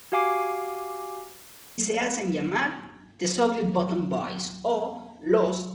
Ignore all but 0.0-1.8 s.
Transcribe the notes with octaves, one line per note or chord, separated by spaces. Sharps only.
F#4 G4 F5 G#5 D6 C7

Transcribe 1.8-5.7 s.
se hacen llamar The Soviet Bottom Boys o los